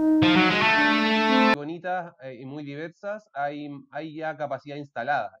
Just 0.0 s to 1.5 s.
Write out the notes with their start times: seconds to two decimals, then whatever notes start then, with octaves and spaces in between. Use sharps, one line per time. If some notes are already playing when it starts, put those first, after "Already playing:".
Already playing: D#4
0.23 F3
0.36 F#3
0.50 G#3
0.62 A3
0.75 D4
1.28 C4